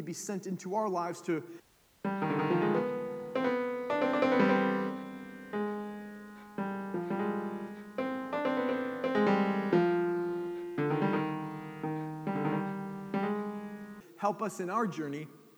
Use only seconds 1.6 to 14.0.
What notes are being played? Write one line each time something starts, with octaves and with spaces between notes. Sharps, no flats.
G3
D#3
D3
D#3
F3
G#3
B3
C4
B3
D4
C4
D4
C4
B3
G3
C4
G#3
G3
F3
G3
G#3
C4
D4
C4
B3
C4
C4
G#3
G3
F3
D3
D#3
G3
D#3
D#3
G3
D3
D#3
G3
G3
G#3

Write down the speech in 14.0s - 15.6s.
help us in our journey,